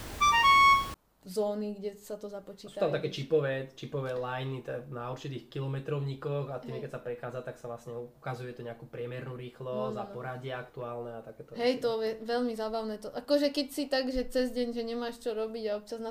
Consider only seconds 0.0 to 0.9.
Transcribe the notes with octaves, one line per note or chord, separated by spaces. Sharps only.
D6
A#5
C#6